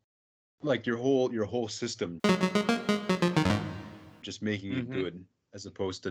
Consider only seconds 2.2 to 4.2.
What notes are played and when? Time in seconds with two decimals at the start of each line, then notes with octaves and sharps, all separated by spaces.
2.24 G#3
2.29 F#3
2.42 F#3
2.55 G#3
2.69 A#3
2.89 G#3
3.09 F#3
3.22 F3
3.37 D#3
3.45 F#2
3.50 G#2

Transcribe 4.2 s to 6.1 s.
just making it Mhm. good as opposed to